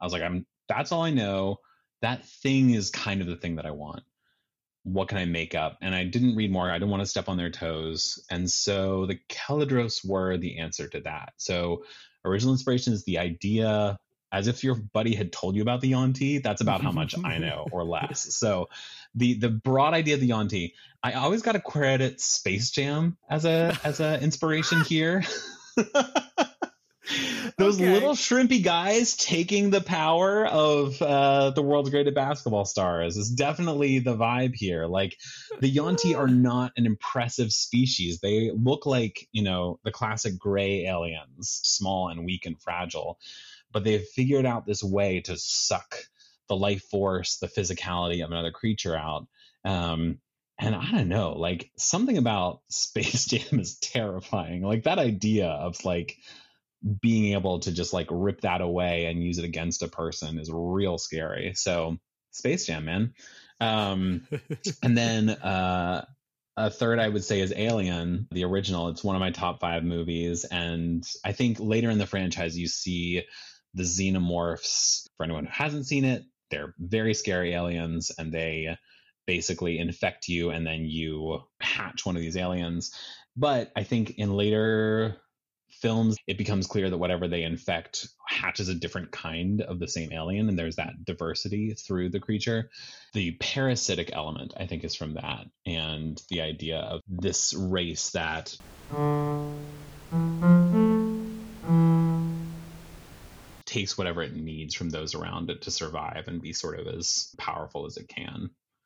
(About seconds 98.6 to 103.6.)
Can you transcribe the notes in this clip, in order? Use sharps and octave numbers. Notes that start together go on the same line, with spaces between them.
D3
E3
F3
A3
E3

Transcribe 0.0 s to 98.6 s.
I was like, I'm that's all I know. That thing is kind of the thing that I want. What can I make up? And I didn't read more. I didn't want to step on their toes. And so the Kelladros were the answer to that. So original inspiration is the idea as if your buddy had told you about the Yuan-ti. That's about how much I know or less. So the the broad idea of the Yuan-ti, I always got to credit Space Jam as a as a inspiration here. Those Okay. little shrimpy guys taking the power of uh, the world's greatest basketball stars is definitely the vibe here. Like the Yuan-ti are not an impressive species. They look like, you know, the classic gray aliens, small and weak and fragile but they've figured out this way to suck the life force, the physicality of another creature out. Um, and I don't know, like something about Space Jam is terrifying. Like that idea of like being able to just like rip that away and use it against a person is real scary. So Space Jam, man. Um, and then uh, a third I would say is Alien, the original. It's one of my top five movies, and I think later in the franchise you see the xenomorphs. For anyone who hasn't seen it, they're very scary aliens and they basically infect you and then you hatch one of these aliens. But I think in later films, it becomes clear that whatever they infect hatches a different kind of the same alien, and there's that diversity through the creature. The parasitic element, I think, is from that, and the idea of this race that